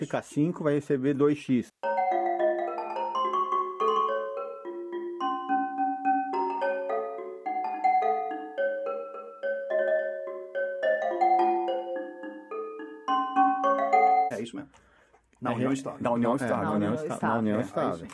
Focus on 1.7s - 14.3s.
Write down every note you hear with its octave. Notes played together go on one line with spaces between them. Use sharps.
C#5 A#5
F#5
F4 F5
F5
F4 D#5
F5
A#4
A5
A5
C5 A#5
C6
F#4
C#6
F#4 C#6
A4 C#6
C6
C#6
C#5
A#4
F4
F4
C#4 C6
C#4
C#4
C#4
F#4 A#5
A#5
C#5 A5
A4 F5
F#4
D#4 F#5
A5
D#4
F#5
A4 F5
D#4
C#5
A#4
A#4
C#5
F#4 D#5
C#5
D#5
C#5
F#4
C#5
C5 D#5
F5
F4
F#5
F4 A5
C5
D#4
D#4
A4
D#4
C#4 C6
C#4 C#6
C#5 C#6
F5
A4 F#5
F#5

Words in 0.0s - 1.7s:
ficar cinco, vai receber 2X.